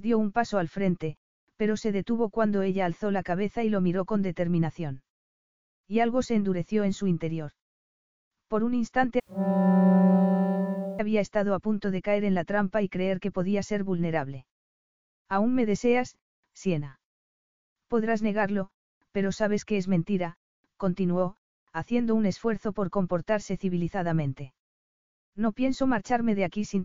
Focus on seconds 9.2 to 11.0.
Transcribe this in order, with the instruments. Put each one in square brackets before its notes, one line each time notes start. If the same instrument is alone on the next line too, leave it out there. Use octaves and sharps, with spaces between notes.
[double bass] F#3 [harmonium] G3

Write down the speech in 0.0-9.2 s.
dio un paso al frente, pero se detuvo cuando ella alzó la cabeza y lo miró con determinación. Y algo se endureció en su interior. Por un instante